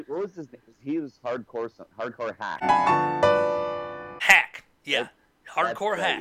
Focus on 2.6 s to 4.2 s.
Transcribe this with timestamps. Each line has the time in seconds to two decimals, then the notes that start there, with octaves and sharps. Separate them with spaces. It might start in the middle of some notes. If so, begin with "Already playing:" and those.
Already playing: F2 D3 F#3 C#4 F4 F5 F#5 A5
2.69 G#5 B5
2.86 D3 F3 B3 A5 C#6
3.23 B4 D5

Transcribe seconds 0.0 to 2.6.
What was his name? He was hardcore, hardcore Hak.